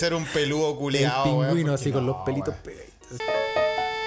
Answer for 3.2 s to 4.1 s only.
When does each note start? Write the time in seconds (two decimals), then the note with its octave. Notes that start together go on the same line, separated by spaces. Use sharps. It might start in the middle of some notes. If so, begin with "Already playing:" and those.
Already playing: A4
3.28 D#5
3.34 C#5
3.56 D#5
3.78 F#5